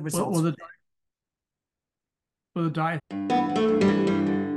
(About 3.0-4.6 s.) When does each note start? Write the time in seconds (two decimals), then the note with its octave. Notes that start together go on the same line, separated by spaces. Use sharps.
3.11 G2
3.30 E3 B3
3.49 E3
3.56 A3
3.68 G2
3.81 G3
3.88 E3
4.07 G2 G3
4.27 D3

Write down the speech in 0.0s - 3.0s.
Will, results? will the will the diet